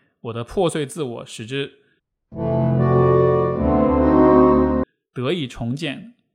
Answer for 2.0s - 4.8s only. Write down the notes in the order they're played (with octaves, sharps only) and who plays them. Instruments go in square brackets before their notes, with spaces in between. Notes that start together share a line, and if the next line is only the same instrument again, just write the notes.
[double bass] F1 [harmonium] E3 A3
[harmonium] F2 F#4 D5
[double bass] D2 C4 [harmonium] D3 A3 B3
[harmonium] D#4 F#4